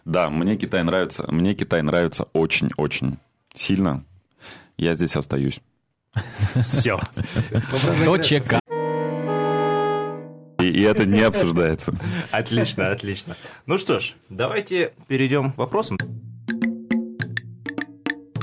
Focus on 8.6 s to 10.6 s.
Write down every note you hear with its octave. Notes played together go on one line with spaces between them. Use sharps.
D#3 B3 D4 A#4
G#4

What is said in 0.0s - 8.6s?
Да, мне Китай нравится. Мне Китай нравится очень-очень сильно. Я здесь остаюсь. Все. Точка.